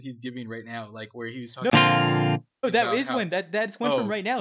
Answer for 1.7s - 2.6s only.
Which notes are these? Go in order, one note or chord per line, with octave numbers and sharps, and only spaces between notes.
A#2 D3 F3 A#3 C4 F4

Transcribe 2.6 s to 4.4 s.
no, that about is how- one. That that's one Oh, from right now.